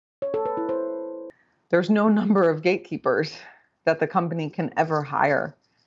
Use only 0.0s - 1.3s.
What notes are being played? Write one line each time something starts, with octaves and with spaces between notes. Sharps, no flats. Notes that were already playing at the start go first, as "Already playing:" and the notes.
C#5
A4
B4
E4
C5